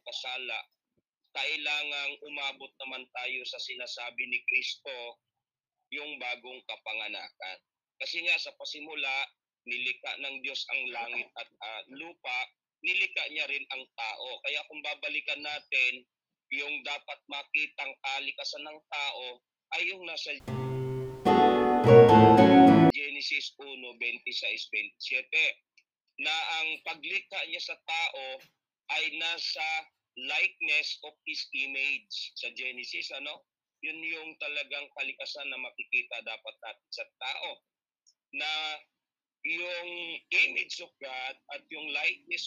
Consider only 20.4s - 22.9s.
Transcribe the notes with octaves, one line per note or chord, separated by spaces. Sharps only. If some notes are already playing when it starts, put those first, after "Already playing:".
C3
B3 D4 F#4 G#4 A4
B2 F#4 A#4 C#5
D#2 A2 F3 A4 C5 F#5
F#3 B3 C#4 F#4 F#5
F2 D3 E3 A3 C#4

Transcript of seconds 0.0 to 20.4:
kasala, kailangang umabot naman tayo sa sinasabi ni Kristo, yung bagong kapanganakan. Kasi nga sa pasimula, nilikha ng Diyos ang langit at uh, lupa, nilikha niya rin ang tao. Kaya kung babalikan natin, yung dapat makitang kalikasan ng tao ay yung nasa